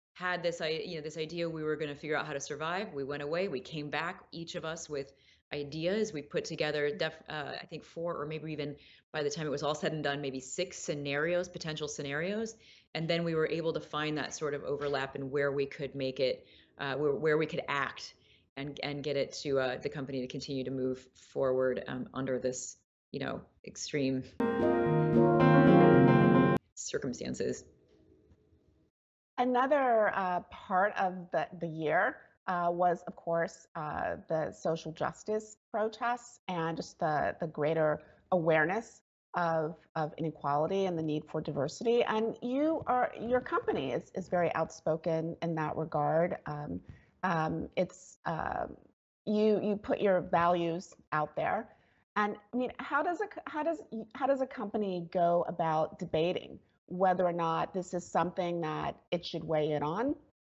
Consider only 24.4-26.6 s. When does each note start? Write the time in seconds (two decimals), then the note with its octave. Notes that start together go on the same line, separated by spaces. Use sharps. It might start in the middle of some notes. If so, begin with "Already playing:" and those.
Already playing: G#3 A#3 C4
24.60 F4 A#4 D#5
24.86 D#3
25.13 A#3 F4 A#4 C#5
25.40 D#3 C4
25.54 C#4
25.67 F#3 C4 C#4 F4 G#4
25.80 A#3
25.94 C#3
26.08 C4
26.21 F#3 A#3 C4
26.35 C4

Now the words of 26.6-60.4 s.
circumstances. Another uh, part of the, the year uh, was, of course, uh, the social justice protests and just the, the greater awareness of, of inequality and the need for diversity. And you are your company is, is very outspoken in that regard. Um, um, it's um, you you put your values out there. And I mean, how does a how does how does a company go about debating whether or not this is something that it should weigh in on